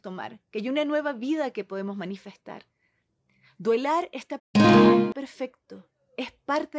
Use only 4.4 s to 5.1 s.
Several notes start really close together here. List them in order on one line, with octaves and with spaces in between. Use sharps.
G#3 D#4 F4 C#3 A#3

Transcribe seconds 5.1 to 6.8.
perfecto, es parte